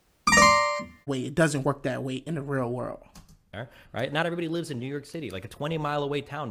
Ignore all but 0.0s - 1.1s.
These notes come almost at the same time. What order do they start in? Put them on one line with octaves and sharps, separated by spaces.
D6 A#5 D5 C6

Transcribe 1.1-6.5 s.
way. It doesn't work that way in the real world. Right? Not everybody lives in New York City. Like a 20 mile away town